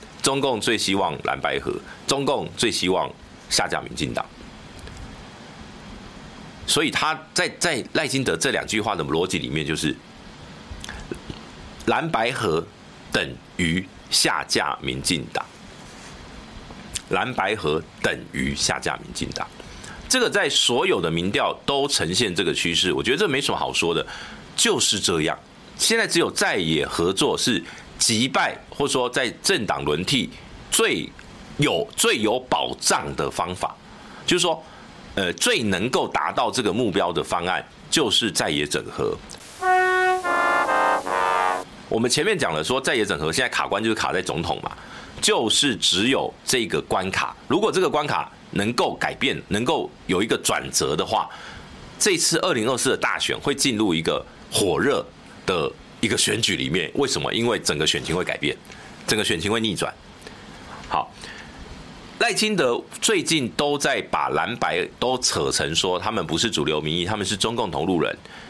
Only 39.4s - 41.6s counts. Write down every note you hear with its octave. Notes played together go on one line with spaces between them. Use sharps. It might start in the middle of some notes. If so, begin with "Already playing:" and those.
F#4
C#2 F#2 A2 C#4 D4 F4
F#3 G3 A3 C#4 D#4 C5
C#2 F#2